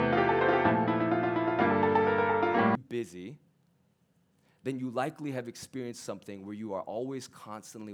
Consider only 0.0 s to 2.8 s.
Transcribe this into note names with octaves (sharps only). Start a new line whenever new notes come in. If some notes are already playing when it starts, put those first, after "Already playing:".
Already playing: E2 C3 E3 A3
F4
G4
A4
C5
F4
G4
A#2 F3 A3 E4
E4
E4
F4
F4
E4
F4
G2 D3 G3 A#3 F4
A4
A4
A4
A#4
A#4
A4
F4
A2 G3 A#3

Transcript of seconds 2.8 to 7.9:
busy, then you likely have experienced something where you are always constantly